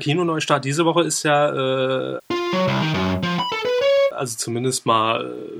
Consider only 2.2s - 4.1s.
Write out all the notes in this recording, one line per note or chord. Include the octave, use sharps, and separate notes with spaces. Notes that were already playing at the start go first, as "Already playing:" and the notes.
F4
F#3
C2
D#3
F#2
F3
B5
A4
B4
C#5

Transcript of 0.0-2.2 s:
Kinoneustart diese Woche ist ja, äh,